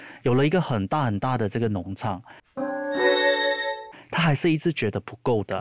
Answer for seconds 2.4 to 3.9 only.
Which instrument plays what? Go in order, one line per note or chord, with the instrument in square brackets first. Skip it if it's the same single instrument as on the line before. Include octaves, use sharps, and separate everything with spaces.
[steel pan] C4 [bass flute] D4 [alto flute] C#5
[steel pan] C#4 F#4 B4 [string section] A4 A#6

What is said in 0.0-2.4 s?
有了一个很大很大的这个农场，